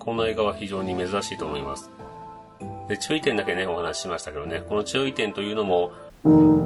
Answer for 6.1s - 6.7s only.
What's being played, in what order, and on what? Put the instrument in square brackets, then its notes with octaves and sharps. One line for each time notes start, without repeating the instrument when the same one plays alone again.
[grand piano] F1 D#2 D#3 [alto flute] D#4